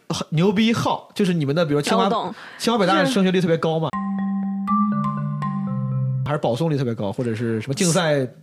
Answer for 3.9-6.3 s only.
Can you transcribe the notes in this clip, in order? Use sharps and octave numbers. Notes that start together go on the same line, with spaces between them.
G3 C6
G3
G3
G#3 D6
D3
C6
D3
G3 C6
C3
C3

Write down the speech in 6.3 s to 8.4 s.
还是保送率特别高，或者是什么竞赛